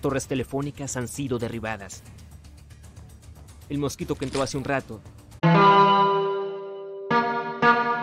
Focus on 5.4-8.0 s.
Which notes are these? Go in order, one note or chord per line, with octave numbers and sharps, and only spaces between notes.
E3
G3
A#3
A#3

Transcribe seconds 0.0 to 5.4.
torres telefónicas han sido derribadas. El mosquito que entró hace un rato